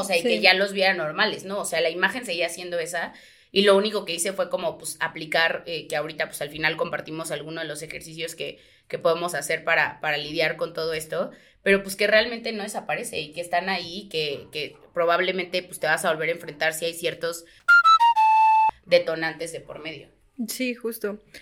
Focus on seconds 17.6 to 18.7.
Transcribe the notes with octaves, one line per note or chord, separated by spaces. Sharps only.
F6
E6
A#5
A5